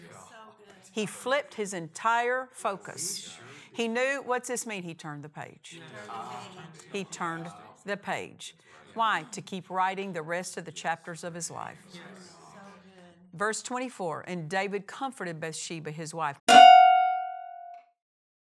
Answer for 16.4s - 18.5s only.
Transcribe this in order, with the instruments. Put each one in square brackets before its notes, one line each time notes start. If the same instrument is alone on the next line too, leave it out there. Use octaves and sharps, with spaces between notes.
[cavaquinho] F5 F#5